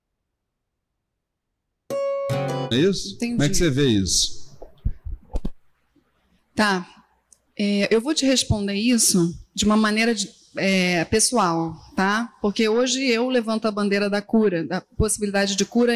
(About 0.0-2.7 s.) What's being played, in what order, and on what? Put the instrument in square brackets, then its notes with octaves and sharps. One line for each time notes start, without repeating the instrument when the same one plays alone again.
[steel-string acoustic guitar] C#5
[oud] C#3 F#3 C4
[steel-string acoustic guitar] E3 B4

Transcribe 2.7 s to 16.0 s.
é isso? Entendi. Como é que você vê isso? Tá. É, eu vou te responder isso de uma maneira de, é, pessoal, tá? Porque hoje eu levanto a bandeira da cura, da possibilidade de cura